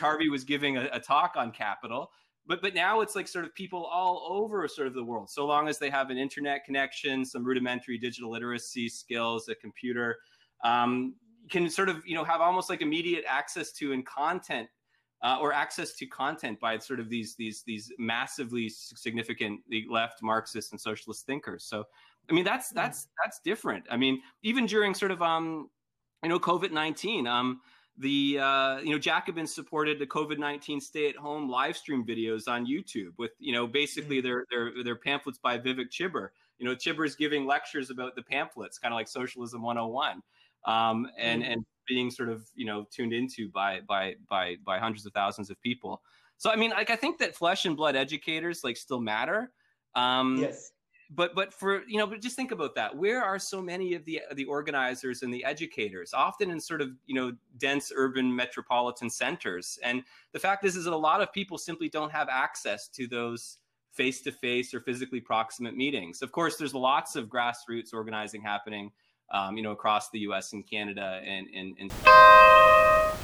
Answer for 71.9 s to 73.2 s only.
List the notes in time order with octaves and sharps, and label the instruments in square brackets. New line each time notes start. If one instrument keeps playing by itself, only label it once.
[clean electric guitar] C5 [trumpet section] C#5 D#5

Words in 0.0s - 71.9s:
Harvey was giving a, a talk on capital but but now it's like sort of people all over sort of the world. So long as they have an internet connection some rudimentary digital literacy skills a computer um, can sort of you know have almost like immediate access to and content uh, or access to content by sort of these these these massively significant left marxist and socialist thinkers. So i mean that's that's that's different. I mean even during sort of um you know covid-19 um the uh, you know Jacobins supported the COVID nineteen stay at home live stream videos on YouTube with you know basically mm-hmm. their their their pamphlets by Vivek Chibber. You know Chibber's giving lectures about the pamphlets, kind of like Socialism One Hundred and One, and um, and mm-hmm. and being sort of you know tuned into by by by by hundreds of thousands of people. So I mean, like I think that flesh and blood educators like still matter. Um, yes but but for you know but just think about that. Where are so many of the the organizers and the educators? Often in sort of you know dense urban metropolitan centers. And the fact is is that a lot of people simply don't have access to those face to face or physically proximate meetings. Of course there's lots of grassroots organizing happening um, you know across the us and canada and in